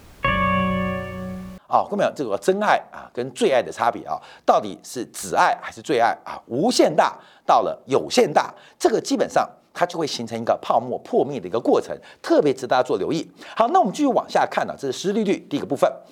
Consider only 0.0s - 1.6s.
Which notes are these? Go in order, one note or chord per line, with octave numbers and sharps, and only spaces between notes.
F1 B1 F#2 F#3 C#5 D5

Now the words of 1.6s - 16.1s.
啊，后面这个真爱啊，跟最爱的差别啊，到底是只爱还是最爱啊？无限大到了有限大，这个基本上它就会形成一个泡沫破灭的一个过程，特别值得大家做留意。好，那我们继续往下看呢，这是实利率第一个部分。